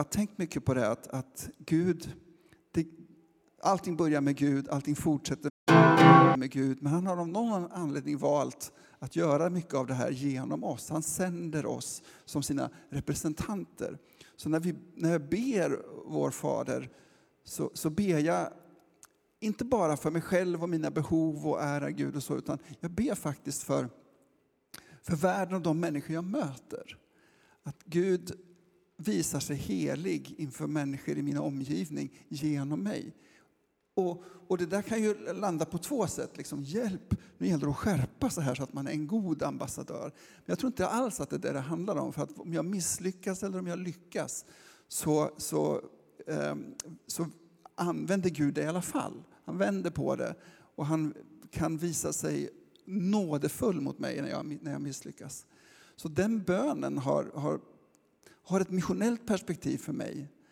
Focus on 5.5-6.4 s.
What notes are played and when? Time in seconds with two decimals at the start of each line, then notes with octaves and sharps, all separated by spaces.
5.68 C3 E3 A3
5.97 C#3 E3 G3 C4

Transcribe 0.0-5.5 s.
har tänkt mycket på det att, att Gud, det, allting börjar med Gud, allting fortsätter